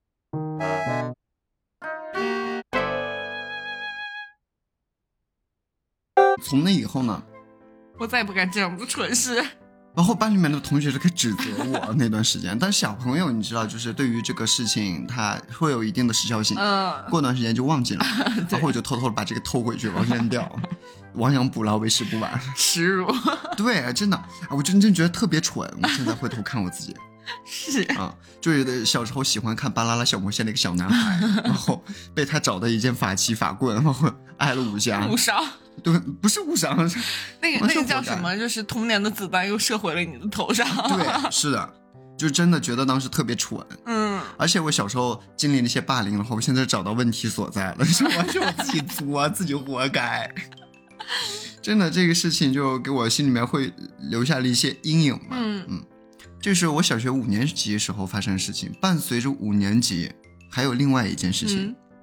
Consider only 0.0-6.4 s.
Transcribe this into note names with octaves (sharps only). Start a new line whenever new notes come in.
D#3
F#2 E5 G#5
B2 D3 D#5
D#4 F4
A#3 F#4 G4
G1 B3 A4 C5 D5 E5 G#5
G4 C5 F#5 G5